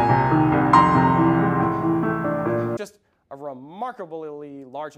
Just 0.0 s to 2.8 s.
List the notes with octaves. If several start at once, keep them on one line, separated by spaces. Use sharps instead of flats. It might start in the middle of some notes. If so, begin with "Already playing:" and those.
Already playing: C2 A#2 G#5 A#5
C3
D#3
C2
F2 A#5 C6
C3
E3
G#3
A2
E3
A3
D4
A#2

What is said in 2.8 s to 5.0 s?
just a remarkably large